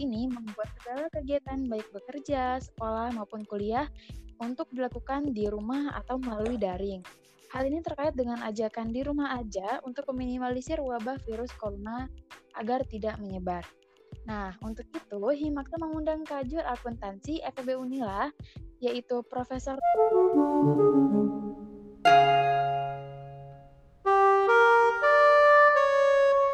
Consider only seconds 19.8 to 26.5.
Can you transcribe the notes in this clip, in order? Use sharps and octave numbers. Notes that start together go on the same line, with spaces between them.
F5
A4
F#4
D4
D3
G#4
C#4
G#3
C#3 G#4 F5
G4
A#4
D5
C#5